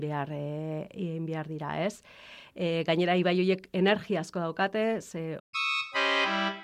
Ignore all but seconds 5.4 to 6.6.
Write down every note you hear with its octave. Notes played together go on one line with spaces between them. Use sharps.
C#6 D#6 E6
C#4 G4 C5 D#5 B5
G3 E4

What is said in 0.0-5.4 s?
behar e, in behar dira ez? E, gainera ibai horiek energia asko daukate, ze